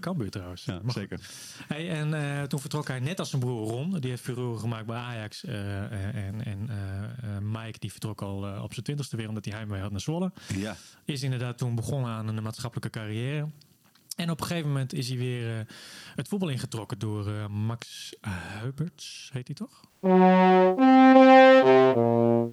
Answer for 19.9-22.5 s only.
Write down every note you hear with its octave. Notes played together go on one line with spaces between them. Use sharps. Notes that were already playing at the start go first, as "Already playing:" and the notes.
F#3
C4
C4
C3
A#2